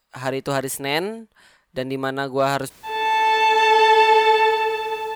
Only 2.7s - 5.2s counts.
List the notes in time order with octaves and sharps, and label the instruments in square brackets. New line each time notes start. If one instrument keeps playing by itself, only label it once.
[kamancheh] A4 A5